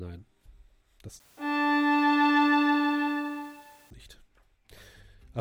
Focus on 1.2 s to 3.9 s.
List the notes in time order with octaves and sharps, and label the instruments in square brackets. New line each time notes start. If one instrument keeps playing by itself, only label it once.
[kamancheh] D4 A5